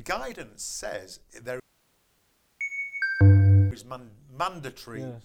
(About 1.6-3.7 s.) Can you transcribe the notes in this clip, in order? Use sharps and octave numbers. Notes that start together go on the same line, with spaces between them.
C#7
G6
G2